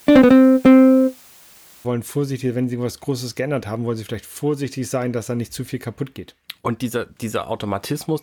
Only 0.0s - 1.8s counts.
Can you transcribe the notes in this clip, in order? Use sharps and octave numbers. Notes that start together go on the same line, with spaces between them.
D4
C4
B3
C4
C4